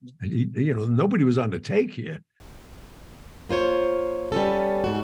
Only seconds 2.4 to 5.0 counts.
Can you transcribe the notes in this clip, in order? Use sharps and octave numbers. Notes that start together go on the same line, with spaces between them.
A#3 F4 C5 C#5
G3 B3 C#4 A4
G#2 F#4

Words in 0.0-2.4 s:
He, you know, nobody was on the take here.